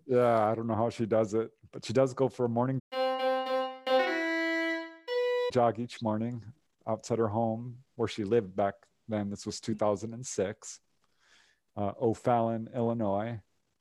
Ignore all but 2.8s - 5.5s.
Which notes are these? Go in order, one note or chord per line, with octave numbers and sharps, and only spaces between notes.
C4
C4
C4
C4
F#4
E4
B4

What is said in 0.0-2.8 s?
Yeah, I don't know how she does it, but she does go for a morning